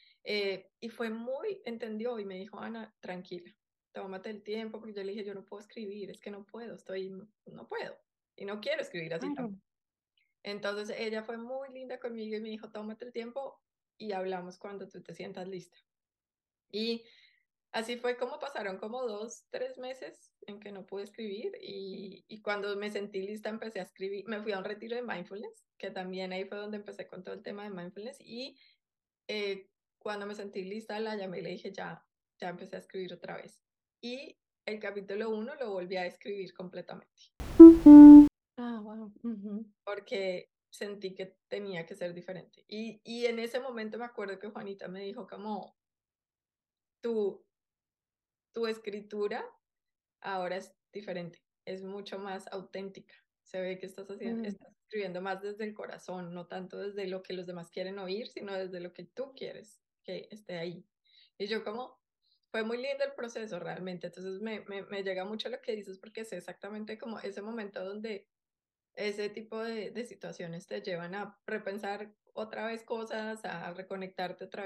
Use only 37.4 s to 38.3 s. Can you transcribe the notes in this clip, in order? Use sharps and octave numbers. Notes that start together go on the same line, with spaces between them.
E4
D4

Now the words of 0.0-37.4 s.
Eh, y fue muy, entendió y me dijo, Ana, tranquila, tómate el tiempo, porque yo le dije, yo no puedo escribir, es que no puedo, estoy, no puedo, y no quiero escribir así claro. tampoco. Entonces ella fue muy linda conmigo y me dijo, tómate el tiempo y hablamos cuando tú te sientas lista. Y así fue como pasaron como dos, tres meses en que no pude escribir y, y cuando me sentí lista empecé a escribir, me fui a un retiro de mindfulness, que también ahí fue donde empecé con todo el tema de mindfulness y eh, cuando me sentí lista la llamé y le dije ya, ya empecé a escribir otra vez. Y el capítulo uno lo volví a escribir completamente